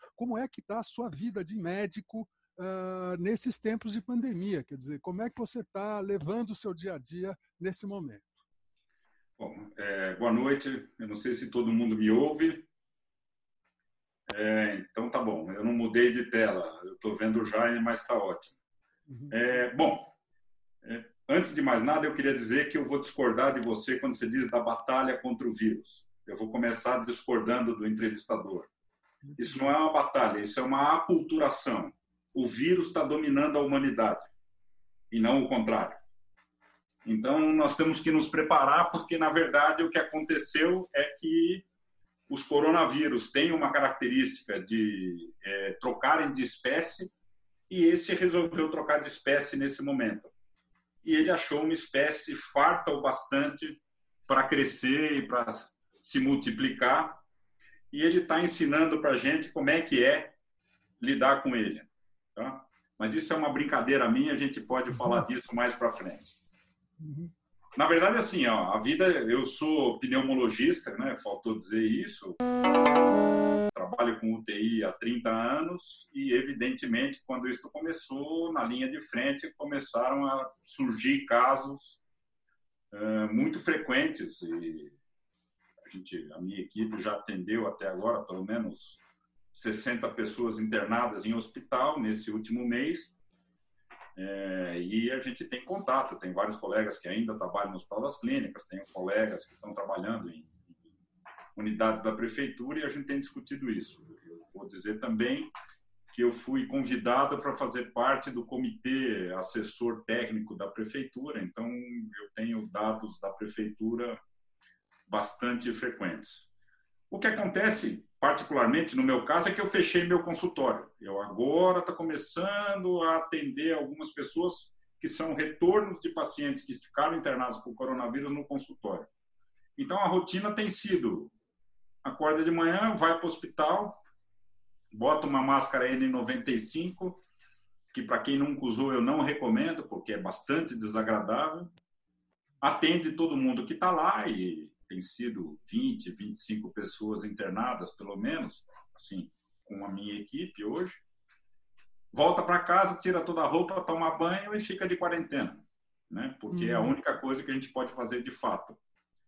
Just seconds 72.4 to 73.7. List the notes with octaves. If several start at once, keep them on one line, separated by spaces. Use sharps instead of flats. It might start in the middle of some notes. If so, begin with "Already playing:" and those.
Already playing: B3
F#3 D4
E3
D3
E3
G#3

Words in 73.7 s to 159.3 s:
Trabalho com UTI há 30 anos e, evidentemente, quando isso começou, na linha de frente começaram a surgir casos uh, muito frequentes e a gente, a minha equipe já atendeu até agora pelo menos 60 pessoas internadas em hospital nesse último mês é, e a gente tem contato, tem vários colegas que ainda trabalham no Hospital das Clínicas, tem colegas que estão trabalhando em, em unidades da prefeitura e a gente tem discutido isso. Eu vou dizer também eu fui convidado para fazer parte do comitê assessor técnico da prefeitura, então eu tenho dados da prefeitura bastante frequentes. O que acontece particularmente no meu caso, é que eu fechei meu consultório. Eu agora estou começando a atender algumas pessoas que são retornos de pacientes que ficaram internados por coronavírus no consultório. Então, a rotina tem sido: acorda de manhã, vai para o hospital, bota uma máscara N95, que para quem nunca usou eu não recomendo, porque é bastante desagradável. Atende todo mundo que está lá e tem sido 20, 25 pessoas internadas, pelo menos, assim, com a minha equipe hoje. Volta para casa, tira toda a roupa, toma banho e fica de quarentena, né? Porque uhum. é a uhum. única coisa que a gente pode fazer de fato.